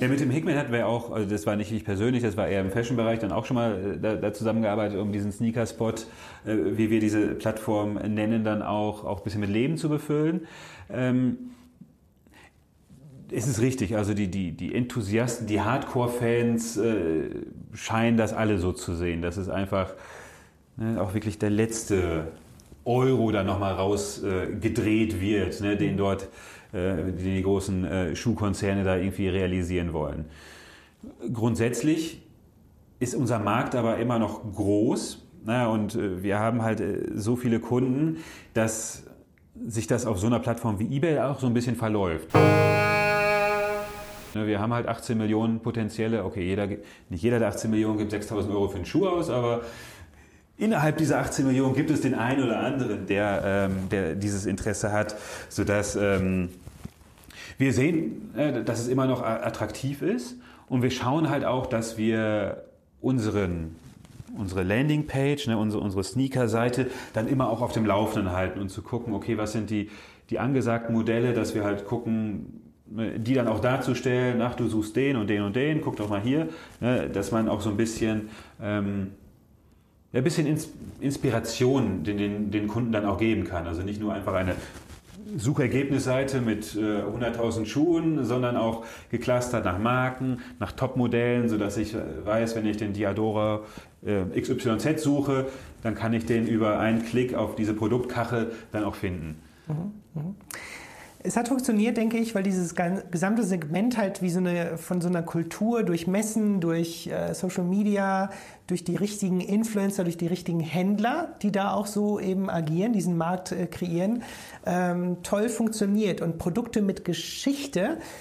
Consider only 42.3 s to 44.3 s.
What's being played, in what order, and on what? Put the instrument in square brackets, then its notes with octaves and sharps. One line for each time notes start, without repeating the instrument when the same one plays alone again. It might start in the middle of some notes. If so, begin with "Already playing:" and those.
[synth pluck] G#2 C3 D#3 [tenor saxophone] G#3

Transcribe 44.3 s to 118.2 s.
Ne? Wir haben halt 18 Millionen potenzielle, okay, jeder, nicht jeder der 18 Millionen gibt 6.000 Euro für einen Schuh aus, aber innerhalb dieser 18 Millionen gibt es den einen oder anderen, der, ähm, der dieses Interesse hat, sodass ähm, wir sehen, äh, dass es immer noch attraktiv ist und wir schauen halt auch, dass wir unseren unsere Landingpage, ne, unsere, unsere Sneaker-Seite dann immer auch auf dem Laufenden halten und zu gucken, okay, was sind die, die angesagten Modelle, dass wir halt gucken, ne, die dann auch darzustellen, ach, du suchst den und den und den, guck doch mal hier, ne, dass man auch so ein bisschen, ähm, ein bisschen Inspiration den, den, den Kunden dann auch geben kann. Also nicht nur einfach eine Suchergebnisseite mit äh, 100.000 Schuhen, sondern auch geclustert nach Marken, nach Topmodellen, sodass ich äh, weiß, wenn ich den Diadora äh, XYZ suche, dann kann ich den über einen Klick auf diese Produktkachel dann auch finden. Mhm, mh. Es hat funktioniert, denke ich, weil dieses gesamte Segment halt wie so eine von so einer Kultur durch Messen, durch äh, Social Media, durch die richtigen Influencer, durch die richtigen Händler, die da auch so eben agieren, diesen Markt äh, kreieren, ähm, toll funktioniert. Und Produkte mit Geschichte